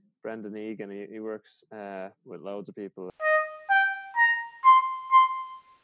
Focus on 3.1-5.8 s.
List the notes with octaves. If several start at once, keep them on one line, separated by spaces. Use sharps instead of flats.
D#5
G5
A#5
C6
C6